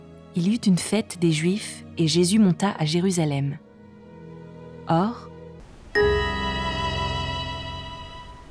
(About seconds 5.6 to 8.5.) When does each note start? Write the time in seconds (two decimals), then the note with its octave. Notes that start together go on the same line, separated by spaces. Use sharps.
5.95 C2 F2 D3 G#4 E5 B5 A#6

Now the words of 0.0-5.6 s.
il y eut une fête des Juifs et Jésus monta à Jérusalem. Or,